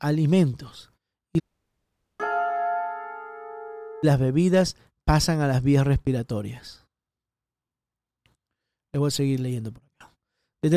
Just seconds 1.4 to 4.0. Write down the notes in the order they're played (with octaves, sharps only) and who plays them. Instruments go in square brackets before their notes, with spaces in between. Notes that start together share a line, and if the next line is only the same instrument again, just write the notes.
[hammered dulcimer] G#4 A4 F5